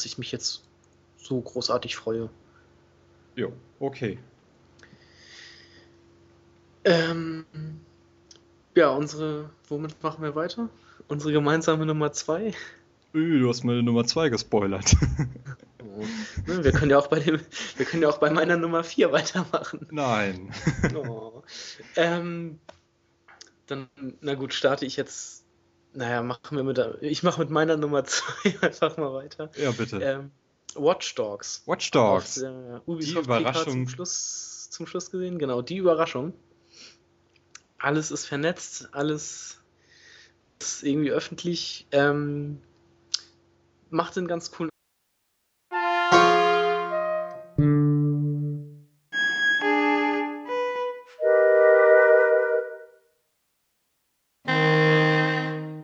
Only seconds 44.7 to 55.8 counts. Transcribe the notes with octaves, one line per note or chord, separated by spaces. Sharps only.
F4 A5
F3 G#4 C#5
D#5
D3
G#6
D4 G#4
B4
G4 A#4 B4 D#5
D#3 C4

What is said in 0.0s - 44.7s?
ich mich jetzt so großartig freue. Jo, okay. Ähm, ja, unsere, womit machen wir weiter? Unsere gemeinsame Nummer zwei. Ü, du hast meine Nummer 2 gespoilert. Oh. Wir können ja auch bei dem, wir können ja auch bei meiner Nummer vier weitermachen. Nein. Oh. Ähm, dann, na gut, starte ich jetzt. Naja, machen wir mit ich mache mit meiner Nummer zwei einfach mal weiter. Ja, bitte. Ähm, Watch Dogs. Watch Auf Dogs. der Ubisoft Die Überraschung. Zum Schluss, zum Schluss gesehen, genau, die Überraschung. Alles ist vernetzt, alles ist irgendwie öffentlich. Ähm, macht einen ganz coolen